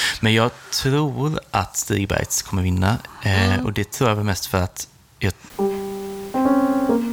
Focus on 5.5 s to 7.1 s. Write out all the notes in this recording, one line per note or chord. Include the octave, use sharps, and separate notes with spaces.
G3
C4
C#4
A#3